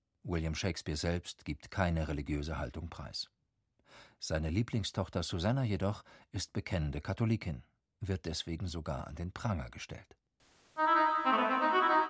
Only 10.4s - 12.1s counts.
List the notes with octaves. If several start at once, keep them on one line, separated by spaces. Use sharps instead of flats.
D#4
E4
D#4
C4
A3
B3
C4
D#4
F#4
E4
D#4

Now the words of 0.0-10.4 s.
William Shakespeare selbst gibt keine religiöse Haltung preis. Seine Lieblingstochter Susanna jedoch ist bekennende Katholikin, wird deswegen sogar an den Pranger gestellt.